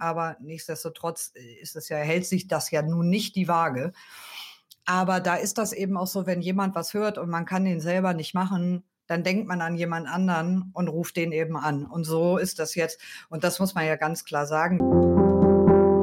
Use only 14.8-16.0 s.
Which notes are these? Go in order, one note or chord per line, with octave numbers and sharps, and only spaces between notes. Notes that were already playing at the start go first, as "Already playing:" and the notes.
Already playing: F2 G3 C4
F2
G3
G3
G3